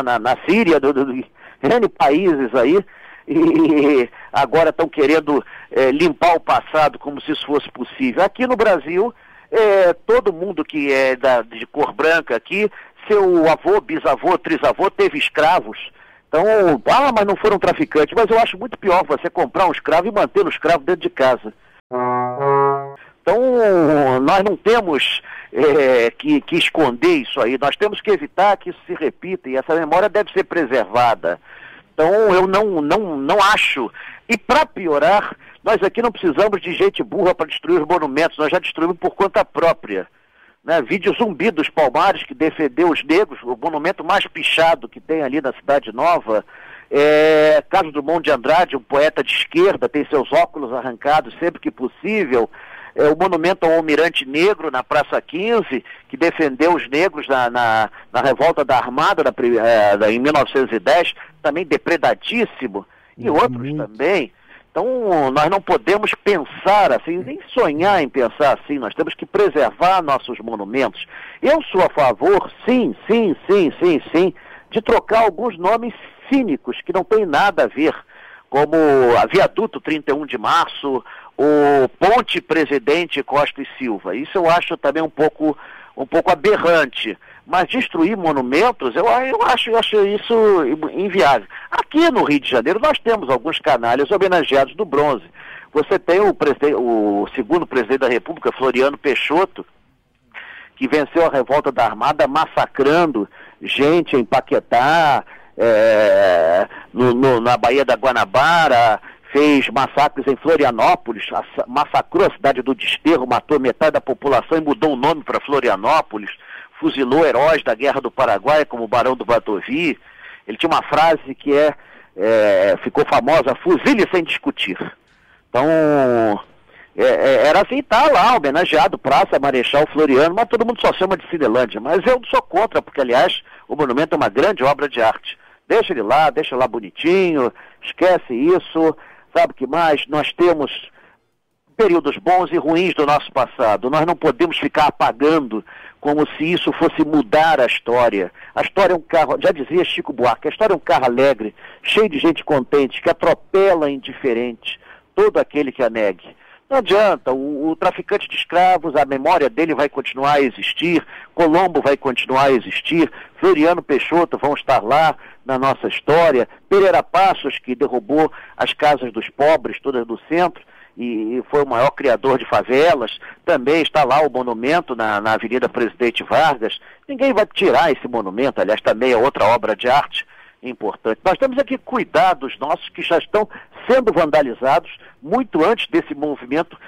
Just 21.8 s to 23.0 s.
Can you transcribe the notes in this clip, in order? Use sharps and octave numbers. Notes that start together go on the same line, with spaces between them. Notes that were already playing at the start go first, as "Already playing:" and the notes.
B2
C#3